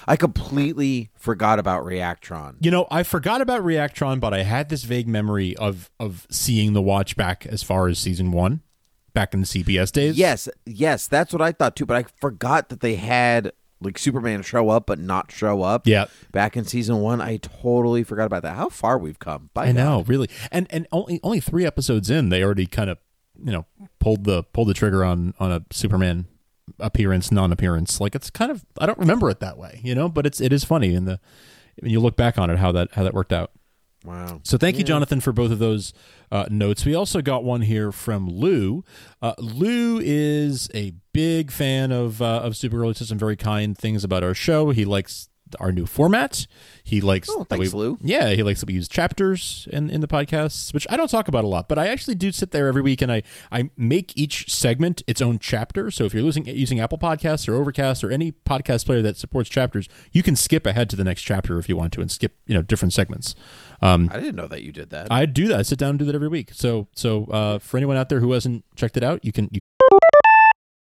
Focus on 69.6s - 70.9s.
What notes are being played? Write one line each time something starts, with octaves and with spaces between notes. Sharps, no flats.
C5
G4
E5
D5
A5